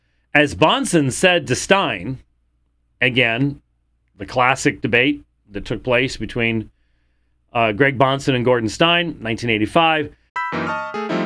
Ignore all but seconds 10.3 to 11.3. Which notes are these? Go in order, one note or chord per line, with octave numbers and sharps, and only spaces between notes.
B5 E6 G6 B6
F#2 E3 A#3 D#4
D#5 A5 C#6 D#6 F6
A3 G#4
F3 G3 A3 C4 D#4 E4